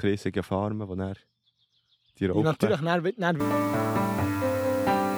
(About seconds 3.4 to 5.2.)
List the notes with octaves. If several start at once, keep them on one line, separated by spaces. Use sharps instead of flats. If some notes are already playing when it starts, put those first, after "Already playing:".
Already playing: A2 G3 D4 A4
D4
A2
G3
G2
C4
C4
G3 G4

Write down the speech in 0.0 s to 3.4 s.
riesige Farmen, wo er die Raupen... natürlich, dann, dann